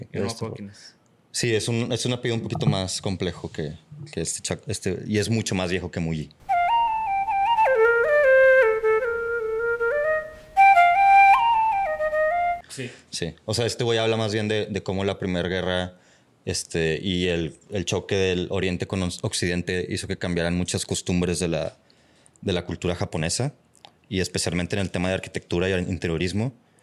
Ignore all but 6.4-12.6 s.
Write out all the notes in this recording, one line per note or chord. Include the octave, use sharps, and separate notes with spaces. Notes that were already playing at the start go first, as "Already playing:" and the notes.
G5
F5
A#5
A5
G5
A5
G5
A#5
A5
C5
A4
A#4
D#5
D5
C5
A4
A4
C5
A#4
A4
A#4
A#4
D5
D#5
G5
F5
G5
C6
A#5
A5
G5
D#5
D#5
D#5
F5